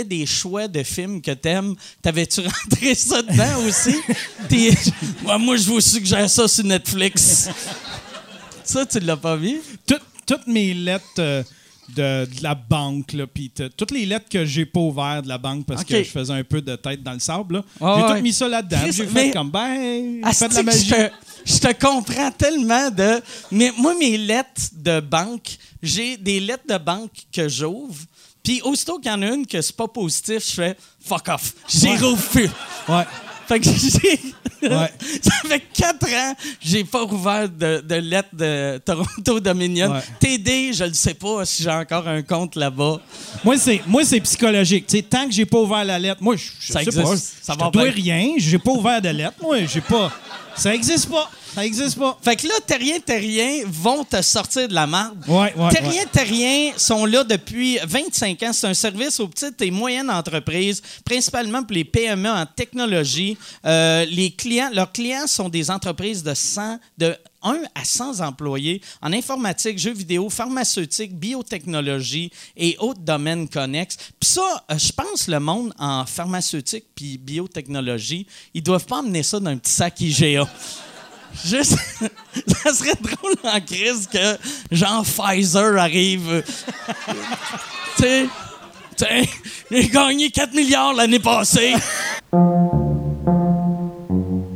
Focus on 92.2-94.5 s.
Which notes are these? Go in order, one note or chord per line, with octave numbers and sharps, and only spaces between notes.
F3
D2
F3
F#2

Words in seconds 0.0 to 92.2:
des choix de films que t'aimes. T'avais-tu rentré ça dedans aussi? Moi, je vous suggère ça sur Netflix. Ça, tu l'as pas vu? Tout- toutes mes lettres euh, de, de la banque, là, toutes les lettres que j'ai pas ouvertes de la banque parce que je faisais un peu de tête dans le sable, là, j'ai ouais. tout mis ça là-dedans. J'ai fait comme, ben, faites de la magie. Je te, je te comprends tellement de. Mais moi, mes lettres de banque, j'ai des lettres de banque que j'ouvre. Puis aussitôt qu'il y en a une que c'est pas positif, je fais fuck off. J'y Ouais. rouvre plus. Ouais. Fait que j'ai. Ouais. Ça fait quatre ans j'ai pas rouvert de, de lettres de Toronto Dominion. Ouais. TD, je ne sais pas si j'ai encore un compte là-bas. Moi, c'est, moi, c'est psychologique. Tu sais, tant que j'ai pas ouvert la lettre, moi, je, je Ça sais existe. pas. Ça je va te dois rien. J'ai pas ouvert de lettre. Moi, j'ai pas. Ça existe pas. Ça existe pas. Fait que là, Terrien Terrien vont te sortir de la marde. Ouais, ouais, Terrien Terrien sont là depuis 25 ans. C'est un service aux petites et moyennes entreprises, principalement pour les PME en technologie. Euh, les clients, leurs clients sont des entreprises de 100, de 1 à 100 employés en informatique, jeux vidéo, pharmaceutique, biotechnologie et autres domaines connexes. Puis ça, euh, je pense le monde en pharmaceutique puis biotechnologie, ils doivent pas emmener ça dans un petit sac IGA. Juste, ça serait drôle en crise que genre Pfizer arrive. tu sais, j'ai gagné 4 milliards l'année passée.